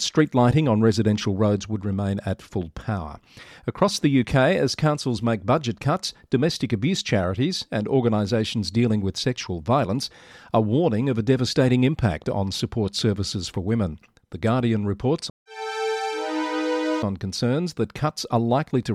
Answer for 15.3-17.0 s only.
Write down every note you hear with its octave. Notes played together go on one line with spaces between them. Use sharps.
A4 G5
D#4 B4